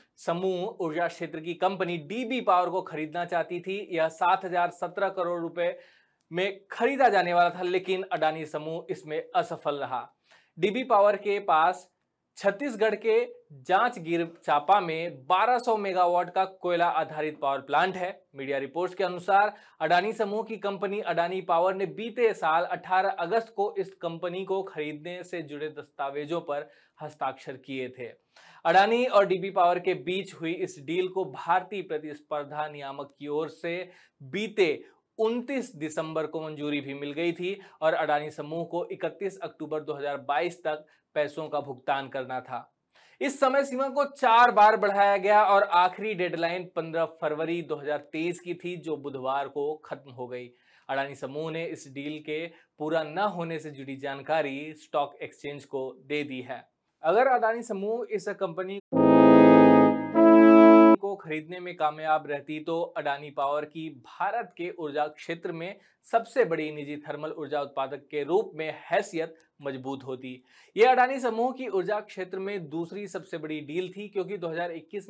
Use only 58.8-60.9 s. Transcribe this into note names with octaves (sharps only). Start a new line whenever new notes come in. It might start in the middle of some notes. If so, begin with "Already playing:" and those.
A2 E3 C4 D#4 G#4
A3 C#4 E4